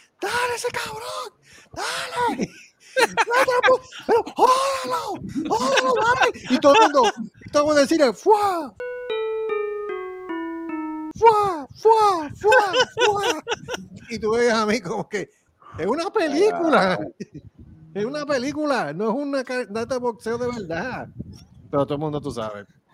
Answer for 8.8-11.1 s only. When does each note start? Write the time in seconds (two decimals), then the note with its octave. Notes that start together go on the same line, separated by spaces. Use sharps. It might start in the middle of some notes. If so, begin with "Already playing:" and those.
Already playing: B4
9.10 A4
9.49 G#4
9.89 F#4
10.29 E4
10.69 D#4